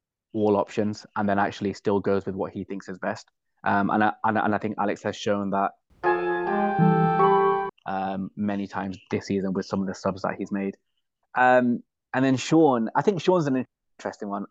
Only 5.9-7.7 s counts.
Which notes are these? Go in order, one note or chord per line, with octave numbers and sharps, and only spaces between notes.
F3 A4 G#5 A5
G#3 G4 G5
E3 G3 A4
G4 B5 C#6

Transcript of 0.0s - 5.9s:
all options and then actually still goes with what he thinks is best. Um, and I, and, and I think Alex has shown that